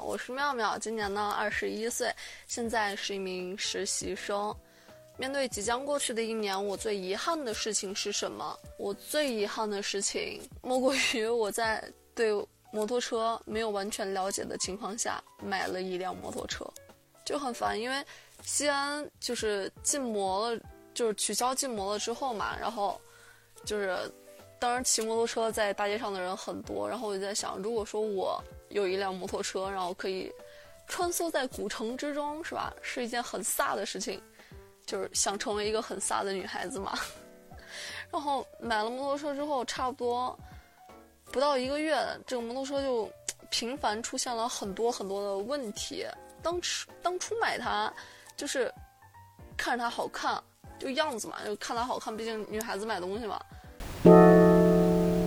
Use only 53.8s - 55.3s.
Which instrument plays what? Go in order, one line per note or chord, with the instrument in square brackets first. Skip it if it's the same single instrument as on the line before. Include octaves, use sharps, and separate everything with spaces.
[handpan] F3 E4 F#4 A4 D#5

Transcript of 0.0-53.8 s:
我是妙妙，今年呢二十一岁，现在是一名实习生。面对即将过去的一年，我最遗憾的事情是什么？我最遗憾的事情莫过于我在对摩托车没有完全了解的情况下买了一辆摩托车，就很烦。因为西安就是禁摩了，就是取消禁摩了之后嘛，然后就是。当然，骑摩托车在大街上的人很多，然后我就在想，如果说我有一辆摩托车，然后可以穿梭在古城之中，是吧？是一件很飒的事情，就是想成为一个很飒的女孩子嘛。然后买了摩托车之后，差不多不到一个月，这个摩托车就频繁出现了很多很多的问题。当初当初买它，就是看着它好看，就样子嘛，就看它好看，毕竟女孩子买东西嘛。